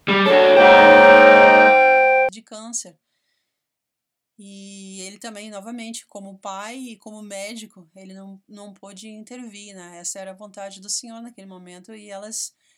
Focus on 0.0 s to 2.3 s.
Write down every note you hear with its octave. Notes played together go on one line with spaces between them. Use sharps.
G3
D4 F#4 A4 C#5
G#3 A#3 D#4 C5 F#5 G5